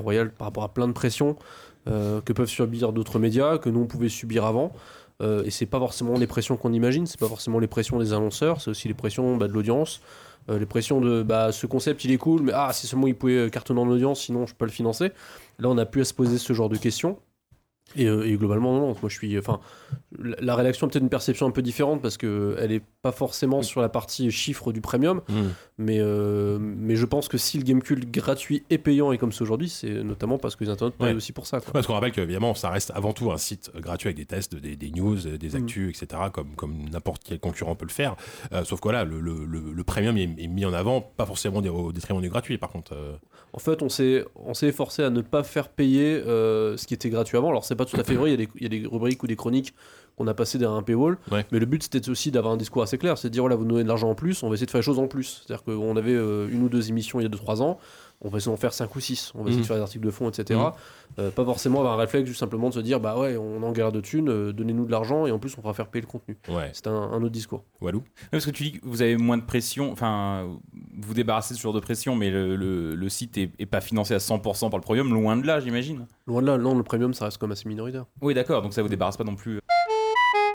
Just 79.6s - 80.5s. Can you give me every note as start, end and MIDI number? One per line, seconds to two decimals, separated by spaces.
79.70 79.82 77
79.88 80.12 69
80.15 80.32 83
80.34 80.49 68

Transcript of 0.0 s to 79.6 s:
royale par rapport à plein de pressions que peuvent subir d'autres médias, que nous on pouvait subir avant. Euh, et c'est pas forcément les pressions qu'on imagine, c'est pas forcément les pressions des annonceurs, c'est aussi les pressions bah, de l'audience, euh, les pressions de bah, ce concept il est cool, mais ah si seulement il pouvait euh, cartonner en audience, sinon je peux pas le financer. Là on a pu à se poser ce genre de questions. Et, euh, et globalement, non, non, moi je suis. Enfin, la rédaction a peut-être une perception un peu différente parce que elle est pas forcément sur la partie chiffre du premium, mais, euh, mais je pense que si le Gamecube gratuit et payant est comme c'est aujourd'hui, c'est notamment parce que les internautes payent aussi pour ça. Quoi. Parce qu'on rappelle qu'évidemment, ça reste avant tout un site gratuit avec des tests, des, des news, des Mm. actus, etc., comme, comme n'importe quel concurrent peut le faire. Euh, sauf que voilà, le, le, le, le premium est, est mis en avant, pas forcément au détriment du gratuit, par contre. euh. En fait, on s'est on s'est efforcé à ne pas faire payer ce qui était gratuit avant. Alors, c'est pas tout à fait vrai. Il y, a des, il y a des rubriques ou des chroniques qu'on a passé derrière un paywall. Ouais. Mais le but, c'était aussi d'avoir un discours assez clair. C'est de dire, voilà, vous nous donnez de l'argent en plus, on va essayer de faire les choses en plus. C'est-à-dire qu'on avait euh, une ou deux émissions il y a 2-3 ans. On va essayer d'en faire 5 ou 6. On va essayer Mhm. de faire des articles de fond, etc. Mhm. Euh, pas forcément avoir un réflexe, juste simplement de se dire, bah ouais, on en galère de thunes, euh, donnez-nous de l'argent et en plus, on fera faire payer le contenu. Ouais. C'est un, un autre discours. Walou Ouais, Parce que tu dis que vous avez moins de pression, enfin, vous débarrassez de ce genre de pression, mais le, le- le site est, est pas financé à 100% par le premium, loin de là, j'imagine. Loin de là, non, le premium, ça reste comme assez minoritaire. Oui, d'accord, donc ça vous débarrasse pas non plus.